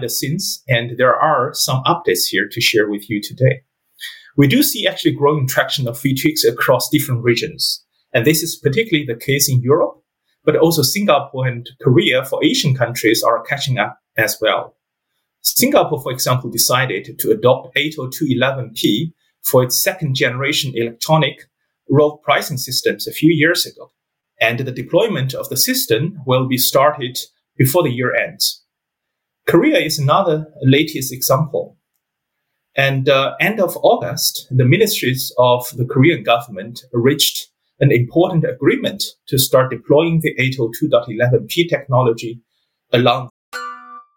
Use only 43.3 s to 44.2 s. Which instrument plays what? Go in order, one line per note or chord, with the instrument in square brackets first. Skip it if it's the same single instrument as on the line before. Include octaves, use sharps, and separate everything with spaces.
[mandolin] B3 F6 F#6 [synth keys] D6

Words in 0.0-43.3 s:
the scenes, and there are some updates here to share with you today. We do see actually growing traction of V2X across different regions. And this is particularly the case in Europe, but also Singapore and Korea for Asian countries are catching up as well. Singapore, for example, decided to adopt 802.11p for its second generation electronic road pricing systems a few years ago. And the deployment of the system will be started before the year ends. Korea is another latest example. And uh, end of August, the ministries of the Korean government reached an important agreement to start deploying the 802.11p technology along